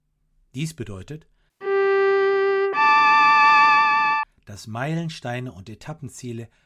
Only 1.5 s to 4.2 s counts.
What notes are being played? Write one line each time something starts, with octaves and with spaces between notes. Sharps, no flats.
G4
A5 D6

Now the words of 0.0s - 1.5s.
Dies bedeutet,